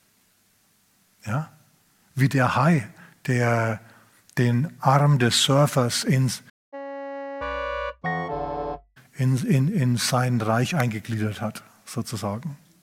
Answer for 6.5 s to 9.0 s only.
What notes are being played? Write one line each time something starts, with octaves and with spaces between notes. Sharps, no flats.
C#4
B1 B4 C#5 D5
F2 E3 F3 F#5 C#6 A#6
G1 E2 D3 A4 F5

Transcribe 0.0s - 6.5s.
Ja? Wie der Hai, der den Arm des Surfers in,